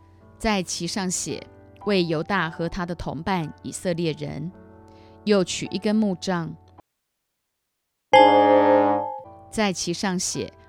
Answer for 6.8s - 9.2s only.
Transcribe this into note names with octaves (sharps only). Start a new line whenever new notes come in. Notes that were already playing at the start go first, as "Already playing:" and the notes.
G#2 D4 C5 G#5 A5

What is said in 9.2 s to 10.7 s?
在其上写